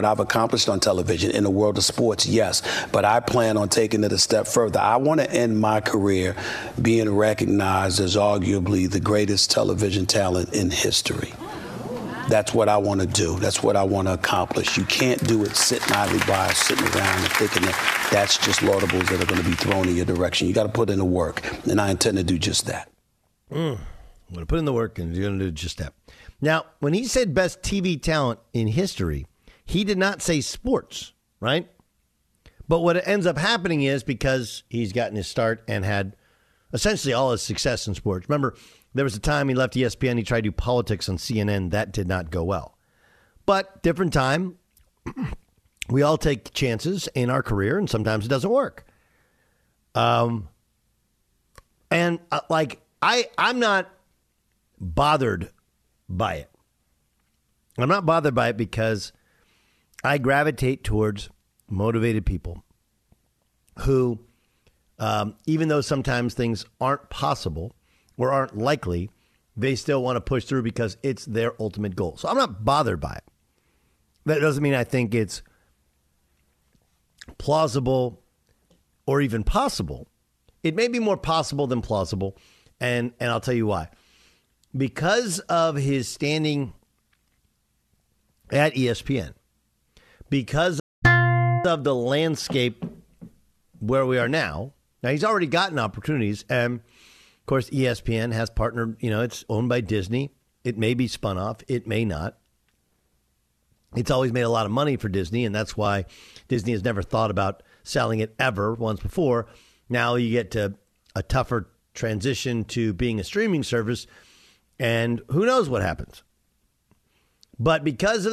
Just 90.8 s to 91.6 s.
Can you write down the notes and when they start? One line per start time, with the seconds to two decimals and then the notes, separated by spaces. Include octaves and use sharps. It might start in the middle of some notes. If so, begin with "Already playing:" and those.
91.04 B2 F4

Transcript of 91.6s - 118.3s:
of the landscape where we are now. Now he's already gotten opportunities, and of course ESPN has partnered. You know, it's owned by Disney. It may be spun off. It may not. It's always made a lot of money for Disney, and that's why Disney has never thought about selling it ever once before. Now you get to a tougher transition to being a streaming service, and who knows what happens. But because of